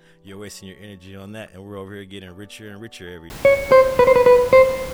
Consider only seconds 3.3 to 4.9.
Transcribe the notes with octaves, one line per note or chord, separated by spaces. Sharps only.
C#5
C5
B4
C5
B4
B4
C5